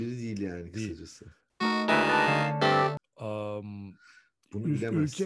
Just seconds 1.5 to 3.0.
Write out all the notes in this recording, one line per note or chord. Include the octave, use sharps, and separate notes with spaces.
A3 D#4 F#4 A#4
D2 D#3 G#3 E4 G#4 B4 D5 E5
B4 D5 D#5 F5 A5
D3 C#4 F5 A5
G2 A3 C4 G4 D5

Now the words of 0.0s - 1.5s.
biri değil yani Değil. kısacası.